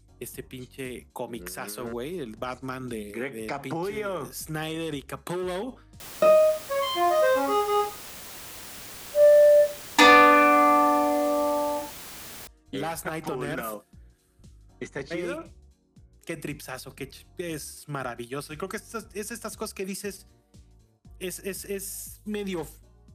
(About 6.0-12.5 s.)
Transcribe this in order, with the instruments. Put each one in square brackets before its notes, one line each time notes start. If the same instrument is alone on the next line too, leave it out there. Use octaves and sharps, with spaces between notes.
[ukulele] D#5
[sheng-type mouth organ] C#5
C6
F4
D#5
C5
C#4
G#4
G#4
[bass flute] D5
[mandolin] B3 D4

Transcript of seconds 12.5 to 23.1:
Last Night on Earth. ¿Está chido? Qué tripsazo, qué ch- es maravilloso. Y creo que es, es estas cosas que dices. es, es, es medio.